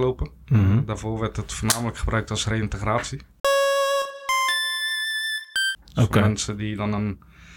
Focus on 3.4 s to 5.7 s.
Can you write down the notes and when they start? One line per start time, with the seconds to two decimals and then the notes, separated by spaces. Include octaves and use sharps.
3.44 C#5
4.29 C6
4.48 A6
5.56 G6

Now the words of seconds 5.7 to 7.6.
Dus okay. mensen die dan een